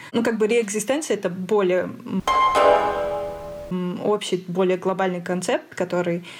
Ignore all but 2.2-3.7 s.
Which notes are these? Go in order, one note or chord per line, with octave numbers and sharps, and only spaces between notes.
C6
E3 G3 G#3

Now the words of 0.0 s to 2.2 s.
Ну, как бы реэкзистенция— это более